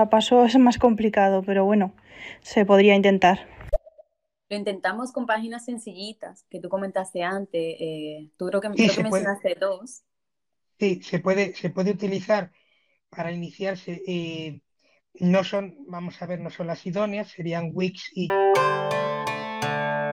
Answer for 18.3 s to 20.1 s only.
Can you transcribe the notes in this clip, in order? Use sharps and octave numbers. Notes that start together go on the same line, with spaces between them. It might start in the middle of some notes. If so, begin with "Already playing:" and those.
Already playing: G3 G4
D3 C5
A3
A3
D3